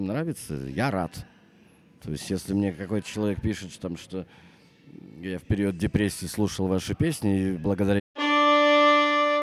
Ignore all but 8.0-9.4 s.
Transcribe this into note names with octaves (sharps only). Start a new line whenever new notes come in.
D4 D5